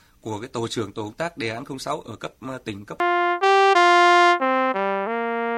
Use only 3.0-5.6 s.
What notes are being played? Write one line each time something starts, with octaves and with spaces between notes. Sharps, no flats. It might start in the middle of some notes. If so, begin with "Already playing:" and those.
Already playing: F4
G4
F4
C4
G3
A#3